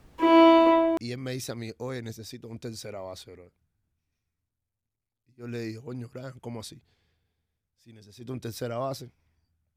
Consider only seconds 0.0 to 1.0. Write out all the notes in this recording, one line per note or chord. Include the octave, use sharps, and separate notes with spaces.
E4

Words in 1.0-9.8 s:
Y él me dice a mí, oye, necesito un tercera base, bro. Yo le digo, coño, Brian, ¿cómo así? Si necesito un tercera base